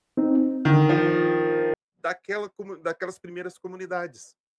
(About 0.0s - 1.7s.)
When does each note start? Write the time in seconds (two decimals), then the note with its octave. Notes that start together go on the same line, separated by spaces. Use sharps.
0.17 C4 D#4
0.65 D3 D#3
0.89 F3